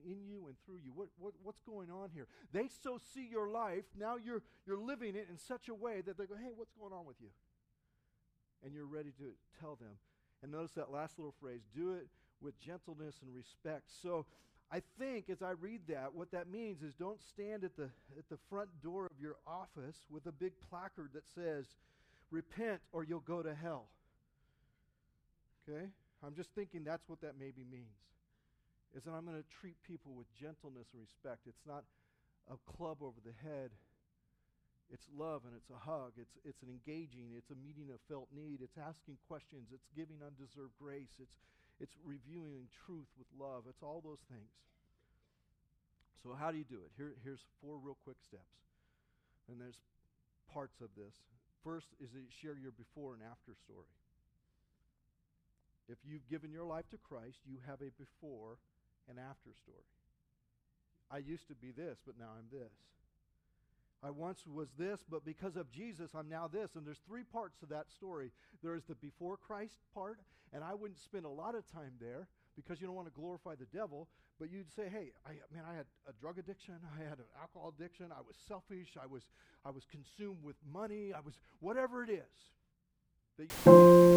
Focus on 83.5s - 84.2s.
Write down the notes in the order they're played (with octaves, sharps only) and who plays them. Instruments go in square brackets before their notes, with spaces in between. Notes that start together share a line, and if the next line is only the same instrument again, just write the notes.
[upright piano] F3 C5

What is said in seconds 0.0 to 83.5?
in you and through you? What, what, what's going on here? They so see your life, now you're, you're living it in such a way that they go, hey, what's going on with you? And you're ready to tell them. And notice that last little phrase do it with gentleness and respect. So I think as I read that, what that means is don't stand at the, at the front door of your office with a big placard that says, repent or you'll go to hell. Okay? I'm just thinking that's what that maybe means. Is that I'm going to treat people with gentleness and respect. It's not a club over the head it's love and it's a hug. It's, it's an engaging. It's a meeting of felt need. It's asking questions. It's giving undeserved grace. It's, it's reviewing truth with love. It's all those things. So, how do you do it? Here, here's four real quick steps. And there's parts of this. First is you share your before and after story. If you've given your life to Christ, you have a before and after story. I used to be this, but now I'm this. I once was this, but because of Jesus, I'm now this. And there's three parts to that story. There is the before Christ part, and I wouldn't spend a lot of time there because you don't want to glorify the devil, but you'd say, hey, I, man, I had a drug addiction, I had an alcohol addiction, I was selfish, I was, I was consumed with money, I was whatever it is that